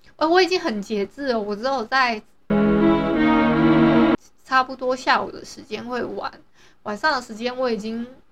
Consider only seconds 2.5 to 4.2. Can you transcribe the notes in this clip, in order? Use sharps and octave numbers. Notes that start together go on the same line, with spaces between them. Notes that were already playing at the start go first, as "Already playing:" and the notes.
Already playing: E3 G#3 C#4
E4
D#3 A#3 C#4 D#4
E4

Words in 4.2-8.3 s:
差不多下午的时间会玩，晚上的时间我已经